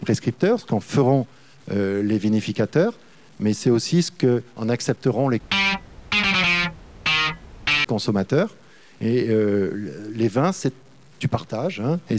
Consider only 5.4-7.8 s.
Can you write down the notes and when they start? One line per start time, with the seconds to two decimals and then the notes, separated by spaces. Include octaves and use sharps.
5.52 G3
6.13 G#3
6.24 G3
6.35 F#3
6.44 F3
7.06 D#3
7.68 D3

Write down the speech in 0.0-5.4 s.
prescripteurs, ce qu'en feront euh, les vinificateurs, mais c'est aussi ce qu'en accepteront les